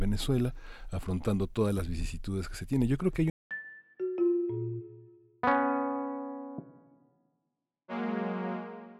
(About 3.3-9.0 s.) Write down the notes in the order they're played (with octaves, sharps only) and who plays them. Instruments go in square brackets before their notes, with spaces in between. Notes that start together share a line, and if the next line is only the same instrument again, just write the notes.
[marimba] A6
F#4
F4
A#2
[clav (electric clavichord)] B3 C#4
[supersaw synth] F#3 G#3 A#3